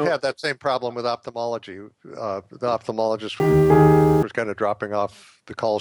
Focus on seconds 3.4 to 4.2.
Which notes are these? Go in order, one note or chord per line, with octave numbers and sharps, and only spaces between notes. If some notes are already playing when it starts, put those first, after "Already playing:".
Already playing: D#3 G4
D#2
D#3 G#4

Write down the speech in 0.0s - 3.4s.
had that same problem with ophthalmology. Uh, the ophthalmologist